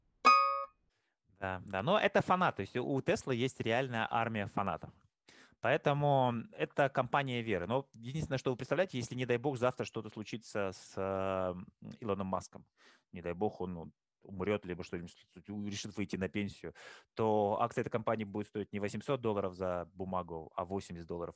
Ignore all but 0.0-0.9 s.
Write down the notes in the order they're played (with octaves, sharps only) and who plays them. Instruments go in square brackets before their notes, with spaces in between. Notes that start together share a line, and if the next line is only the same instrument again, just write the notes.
[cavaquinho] C#5 D#6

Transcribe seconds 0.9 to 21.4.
Да, да, но это фанат. То есть у Тесла есть реальная армия фанатов. Поэтому это компания веры. Но единственное, что вы представляете, если, не дай бог, завтра что-то случится с э, Илоном Маском, не дай бог, он ну, умрет, либо что-нибудь решит выйти на пенсию, то акция этой компании будет стоить не 800 долларов за бумагу, а 80 долларов.